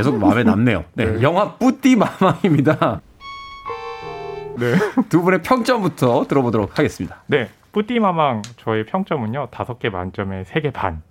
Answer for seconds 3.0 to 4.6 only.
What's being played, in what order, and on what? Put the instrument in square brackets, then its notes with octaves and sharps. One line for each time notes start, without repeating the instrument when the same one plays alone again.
[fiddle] C#6
[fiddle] A4 G5 [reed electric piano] A#4 C6 C#6
[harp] D#1 G4 G#4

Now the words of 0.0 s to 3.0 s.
계속 마음에 남네요. 네. 네. 영화 뿌띠 마망입니다.